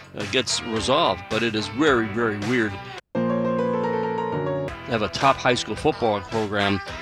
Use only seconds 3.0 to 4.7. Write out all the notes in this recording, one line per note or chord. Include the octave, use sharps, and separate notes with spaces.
A#2 F3 A#3 C5
C#5
C5
B4
A4
A#4
A4
A#4
A#4
F#2 D3 F#3 A#4
C#5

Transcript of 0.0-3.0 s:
uh, gets resolved. But it is very, very weird to